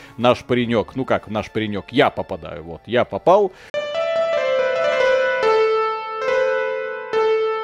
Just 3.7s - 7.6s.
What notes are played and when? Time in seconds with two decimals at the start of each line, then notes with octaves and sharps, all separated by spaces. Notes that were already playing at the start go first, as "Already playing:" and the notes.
3.74 D5
3.95 E5
4.16 E5
4.33 D5
4.37 C5
4.59 B4
4.76 E5
4.84 D5
4.92 C5
5.00 B4
5.43 A4
6.22 C5
6.28 B4
7.13 A4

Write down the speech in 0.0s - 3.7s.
наш паренек. Ну как наш паренек? Я попадаю, вот, я попал.